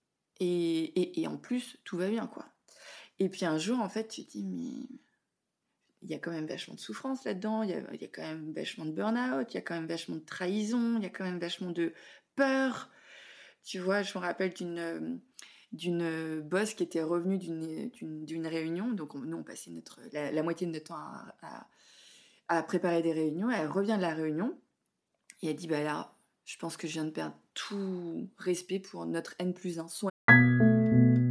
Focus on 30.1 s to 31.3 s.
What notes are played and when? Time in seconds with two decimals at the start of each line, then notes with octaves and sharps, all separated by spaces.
30.28 B2 G#6 B6
30.60 A3
30.91 B2